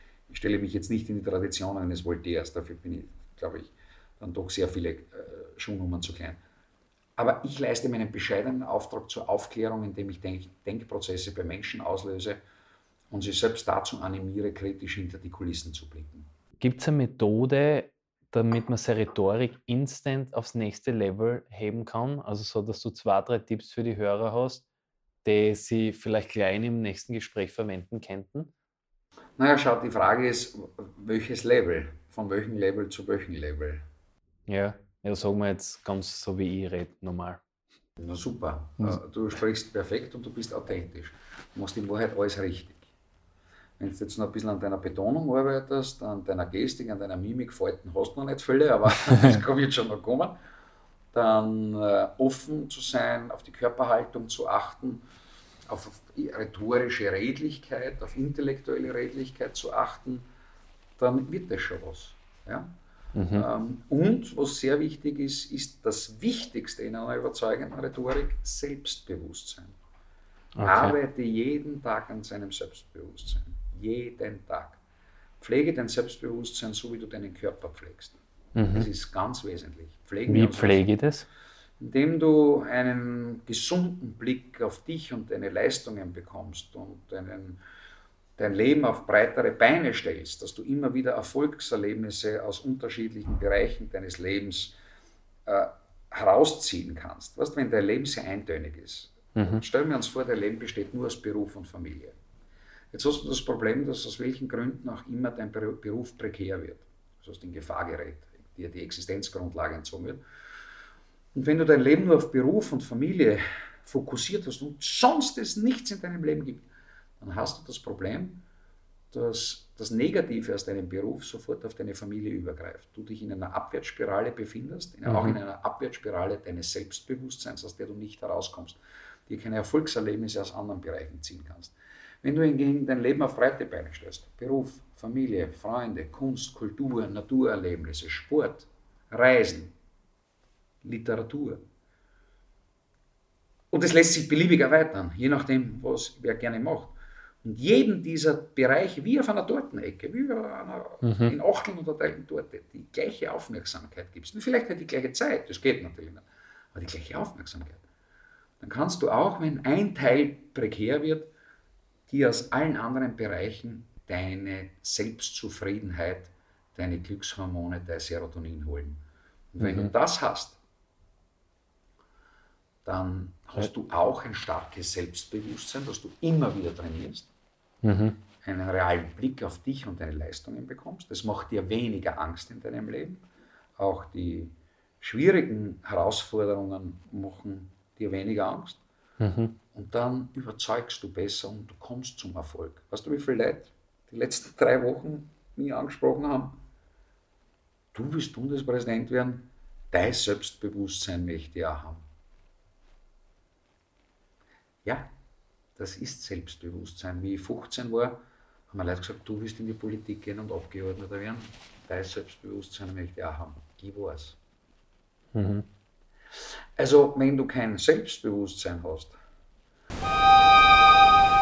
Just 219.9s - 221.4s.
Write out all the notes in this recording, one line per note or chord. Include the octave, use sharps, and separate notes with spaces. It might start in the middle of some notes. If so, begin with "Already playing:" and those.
G5 D#6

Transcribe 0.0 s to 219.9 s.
Ich stelle mich jetzt nicht in die Tradition eines Voltaires, dafür bin ich, glaube ich, dann doch sehr viele äh, Schuhnummern zu klein. Aber ich leiste meinen bescheidenen Auftrag zur Aufklärung, indem ich Denk Denkprozesse bei Menschen auslöse und sie selbst dazu animiere, kritisch hinter die Kulissen zu blicken. Gibt es eine Methode, damit man seine Rhetorik instant aufs nächste Level heben kann? Also so, dass du zwei, drei Tipps für die Hörer hast, die sie vielleicht gleich im nächsten Gespräch verwenden könnten? Naja, schau, die Frage ist, welches Level? Von welchem Level zu welchem Level? Ja, ja sagen wir jetzt ganz so, wie ich rede, normal. Na super. Mhm. Du sprichst perfekt und du bist authentisch. Du machst in Wahrheit alles richtig. Wenn du jetzt noch ein bisschen an deiner Betonung arbeitest, an deiner Gestik, an deiner Mimik, Falten hast du noch nicht viele, aber das kann jetzt schon noch kommen. Dann äh, offen zu sein, auf die Körperhaltung zu achten, auf rhetorische Redlichkeit, auf intellektuelle Redlichkeit zu achten, dann wird das schon was. Ja? Mhm. Ähm, und was sehr wichtig ist, ist das Wichtigste in einer überzeugenden Rhetorik, Selbstbewusstsein. Okay. Arbeite jeden Tag an seinem Selbstbewusstsein. Jeden Tag. Pflege dein Selbstbewusstsein so, wie du deinen Körper pflegst. Mhm. Das ist ganz wesentlich. Pflegen wie pflege ich das? indem du einen gesunden Blick auf dich und deine Leistungen bekommst und deinen, dein Leben auf breitere Beine stellst, dass du immer wieder Erfolgserlebnisse aus unterschiedlichen Bereichen deines Lebens äh, herausziehen kannst. Weißt, wenn dein Leben sehr eintönig ist, mhm. stellen wir uns vor, dein Leben besteht nur aus Beruf und Familie. Jetzt hast du das Problem, dass aus welchen Gründen auch immer dein Beruf prekär wird, also aus in Gefahr gerät, dir die Existenzgrundlage entzogen wird. Und wenn du dein Leben nur auf Beruf und Familie fokussiert hast und sonst es nichts in deinem Leben gibt, dann hast du das Problem, dass das Negative aus deinem Beruf sofort auf deine Familie übergreift. Du dich in einer Abwärtsspirale befindest, in, mhm. auch in einer Abwärtsspirale deines Selbstbewusstseins, aus der du nicht herauskommst, dir keine Erfolgserlebnisse aus anderen Bereichen ziehen kannst. Wenn du hingegen dein Leben auf breite Beine stellst, Beruf, Familie, Freunde, Kunst, Kultur, Naturerlebnisse, Sport, Reisen, Literatur. Und es lässt sich beliebig erweitern, je nachdem, was wer gerne macht. Und jedem dieser Bereiche, wie auf einer Tortenecke, wie auf einer, mhm. in Achteln unterteilten Torte, die gleiche Aufmerksamkeit gibst. Und vielleicht nicht die gleiche Zeit, das geht natürlich nicht, aber die gleiche Aufmerksamkeit. Dann kannst du auch, wenn ein Teil prekär wird, dir aus allen anderen Bereichen deine Selbstzufriedenheit, deine Glückshormone, dein Serotonin holen. Und wenn mhm. du das hast, dann hast du auch ein starkes Selbstbewusstsein, das du immer wieder trainierst, mhm. einen realen Blick auf dich und deine Leistungen bekommst. Das macht dir weniger Angst in deinem Leben. Auch die schwierigen Herausforderungen machen dir weniger Angst. Mhm. Und dann überzeugst du besser und du kommst zum Erfolg. Weißt du, wie viele Leute die letzten drei Wochen mich angesprochen haben? Du willst Bundespräsident werden, dein Selbstbewusstsein möchte ich auch haben. Ja, das ist Selbstbewusstsein. Wie ich 15 war, haben mir Leute gesagt, du willst in die Politik gehen und Abgeordneter werden. Dein Selbstbewusstsein möchte ich auch haben. Ich weiß. Mhm. Also, wenn du kein Selbstbewusstsein hast,